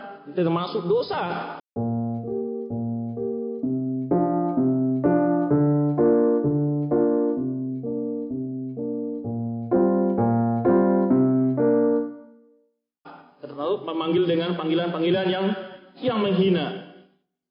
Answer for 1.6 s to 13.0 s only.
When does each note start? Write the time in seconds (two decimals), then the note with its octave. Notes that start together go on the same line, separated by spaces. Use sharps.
1.76 A#2
2.23 A#3 G4
2.70 A#2
3.17 A#3 G4
3.63 C3
4.11 F3 D4
4.57 C3
5.04 F3 D4
5.50 D3
5.98 A#3 D4 F4
6.44 D3
6.91 A#3 D4 F4
7.37 C3
7.83 A#3 D4
8.30 C3
8.77 A#3 D4
9.24 A#2
9.71 G3 C4 F4
10.18 A#2
10.65 G3 C4 F4
11.10 C3
11.57 A#3 D4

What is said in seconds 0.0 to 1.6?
termasuk dosa.